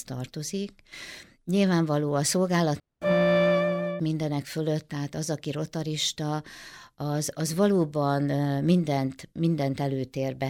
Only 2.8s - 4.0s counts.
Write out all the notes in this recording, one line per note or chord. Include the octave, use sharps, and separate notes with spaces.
F3 D5